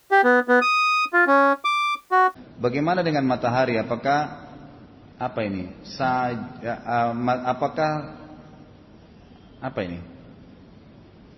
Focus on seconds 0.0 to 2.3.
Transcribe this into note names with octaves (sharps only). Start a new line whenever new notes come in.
G4
B3
B3
D#6
F4
C#4
D6
F#4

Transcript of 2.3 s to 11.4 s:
Bagaimana dengan matahari? Apakah apa ini? Sa, ya, uh, apakah apa ini?